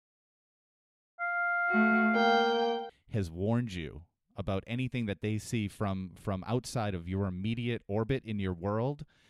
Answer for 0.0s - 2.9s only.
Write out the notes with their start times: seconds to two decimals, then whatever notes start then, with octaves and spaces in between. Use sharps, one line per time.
1.20 F5
1.69 A3 F#4
2.15 A#3 G5